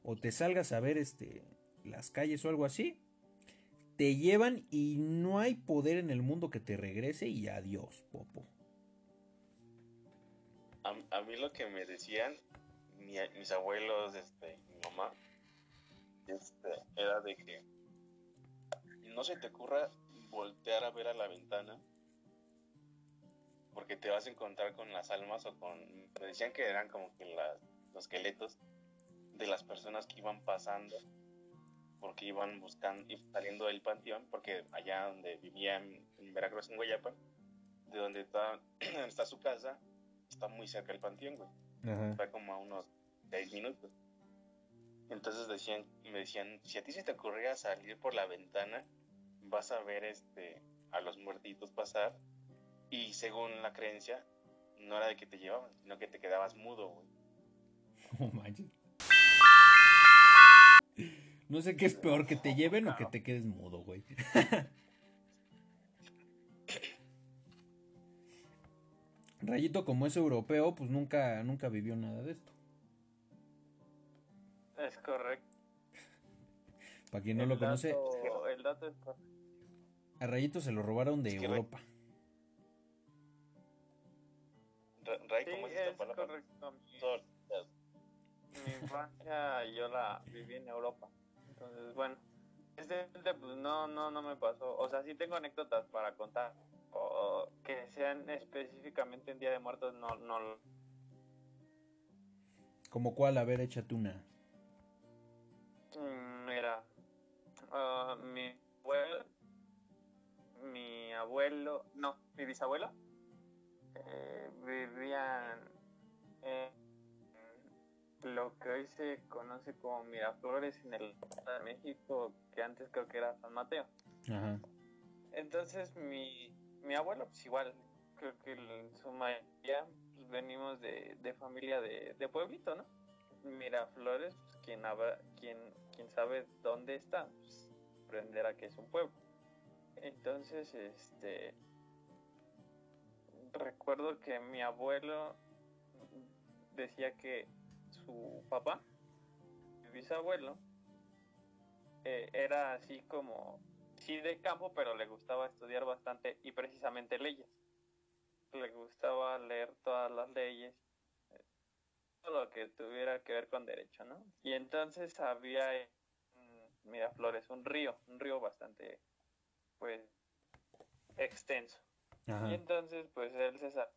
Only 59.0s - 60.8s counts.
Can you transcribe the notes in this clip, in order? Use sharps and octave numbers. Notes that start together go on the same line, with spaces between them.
G6 B6 E7 G7
D6 F6 A6
A6 C7 D#7
F6 A6 C7
C#6 F#6 B6 E7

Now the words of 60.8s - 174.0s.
No sé qué es peor, que te lleven o que te quedes mudo, güey. Rayito, como es europeo, pues nunca, nunca vivió nada de esto. Es correcto. Para quien no lo conoce. El dato es A Rayito se lo robaron de Europa. Ray, ¿cómo es, es correcto. Mi, infancia yo la viví en Europa. Entonces, bueno, este pues no, no, no me pasó. O sea, sí tengo anécdotas para contar. O que sean específicamente en Día de Muertos, no, no. ¿Como cuál? A ver, échate una. Mm, mira, Ah, mi abuelo, mi abuelo, no, mi bisabuelo, eh, vivían en lo que hoy se conoce como Miraflores en el de México, que antes creo que era San Mateo. Entonces mi, mi abuelo, pues igual, creo que en su mayoría pues, venimos de, de familia de, de pueblito, ¿no? Miraflores, pues quien, habrá, quien, quien sabe dónde está, pues aprenderá que es un pueblo. Entonces, este, recuerdo que mi abuelo decía que su papá, mi bisabuelo, eh, era así como, sí de campo, pero le gustaba estudiar bastante y precisamente leyes. Le gustaba leer todas las leyes, todo lo que tuviera que ver con derecho, ¿no? Y entonces había en Miraflores un río, un río bastante, pues, extenso. Ajá. Y entonces, pues él se